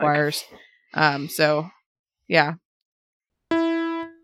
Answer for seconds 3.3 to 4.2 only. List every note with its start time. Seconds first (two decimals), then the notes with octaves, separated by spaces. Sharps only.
3.51 E4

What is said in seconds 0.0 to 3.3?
choirs. Um, so yeah,